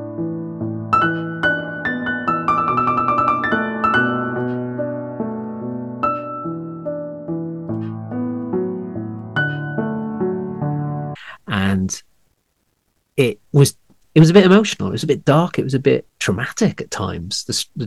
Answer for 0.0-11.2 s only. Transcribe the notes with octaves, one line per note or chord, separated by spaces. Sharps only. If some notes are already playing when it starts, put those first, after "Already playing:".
Already playing: A2 D4
E3
A2
E6
E3 F#6
D4 F#6
B3 A6
F#6
E3 E6
D6
E6
B2 D6
E6
D6
E6
D4 D6
E6
D6
A6
A3 F#6
E6
B2 F#6
B2
D4
A3
B2
D4 E6
E3
D4
E3
A2
B3
F#3
A2
D3 F#6
A3
F#3
D3